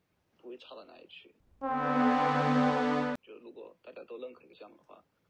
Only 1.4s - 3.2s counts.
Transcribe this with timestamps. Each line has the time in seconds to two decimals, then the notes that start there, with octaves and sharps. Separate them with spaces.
1.64 D3 B3 C4